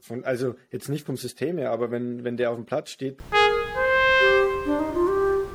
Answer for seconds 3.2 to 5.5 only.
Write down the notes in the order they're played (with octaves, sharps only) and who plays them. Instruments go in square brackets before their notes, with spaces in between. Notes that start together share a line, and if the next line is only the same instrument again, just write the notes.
[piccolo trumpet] G#4 [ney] A#4
[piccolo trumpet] C5
[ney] G4
D4
D#4
F4
G4